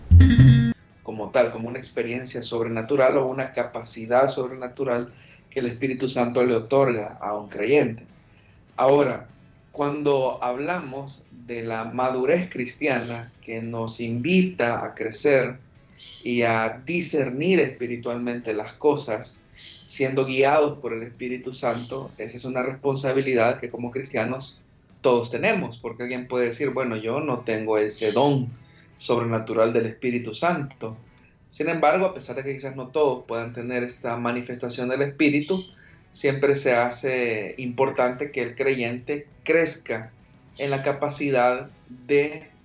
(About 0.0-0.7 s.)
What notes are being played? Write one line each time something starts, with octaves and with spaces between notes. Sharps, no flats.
F2
C4
A#3
C3 C4
A#3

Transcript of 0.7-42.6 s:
como tal, como una experiencia sobrenatural o una capacidad sobrenatural que el Espíritu Santo le otorga a un creyente. Ahora, cuando hablamos de la madurez cristiana que nos invita a crecer y a discernir espiritualmente las cosas, siendo guiados por el Espíritu Santo, esa es una responsabilidad que como cristianos todos tenemos, porque alguien puede decir, bueno, yo no tengo ese don sobrenatural del Espíritu Santo. Sin embargo, a pesar de que quizás no todos puedan tener esta manifestación del Espíritu, siempre se hace importante que el creyente crezca en la capacidad de